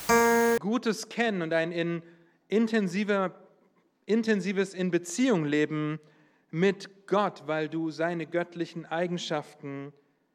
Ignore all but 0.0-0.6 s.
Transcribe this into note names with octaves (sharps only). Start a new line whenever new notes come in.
A#3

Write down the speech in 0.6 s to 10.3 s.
gutes Kennen und ein in intensiver, intensives in Beziehung leben mit Gott, weil du seine göttlichen Eigenschaften,